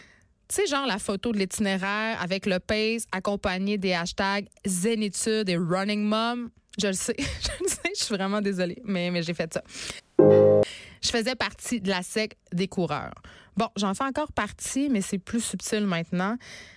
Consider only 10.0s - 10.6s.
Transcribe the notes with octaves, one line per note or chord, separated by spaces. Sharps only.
G#2 D#3 G#3 C5